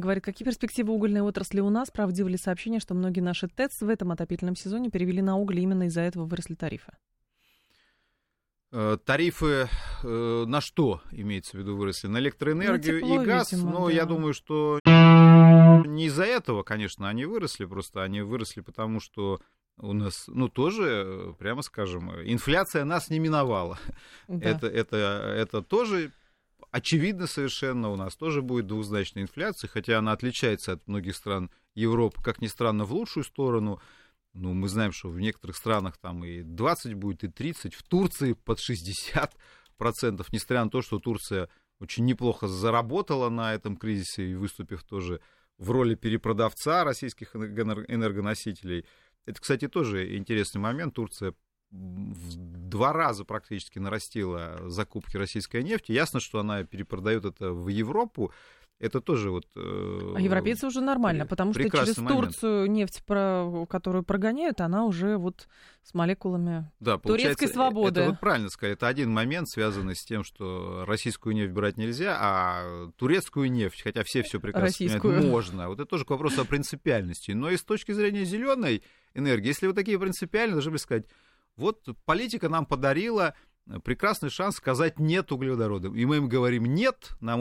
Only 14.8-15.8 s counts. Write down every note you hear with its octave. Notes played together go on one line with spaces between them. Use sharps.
E3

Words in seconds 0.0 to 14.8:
говорит, какие перспективы угольной отрасли у нас? Правдиво ли сообщение, что многие наши ТЭЦ в этом отопительном сезоне перевели на уголь, именно из-за этого выросли тарифы? Э, тарифы э, на что имеется в виду выросли? На электроэнергию на тепло, и газ? Видимо, Но да. я думаю, что